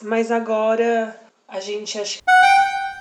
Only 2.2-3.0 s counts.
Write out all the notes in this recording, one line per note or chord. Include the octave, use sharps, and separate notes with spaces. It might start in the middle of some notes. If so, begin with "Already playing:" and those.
F#5
G5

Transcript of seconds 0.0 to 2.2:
Mas agora a gente acho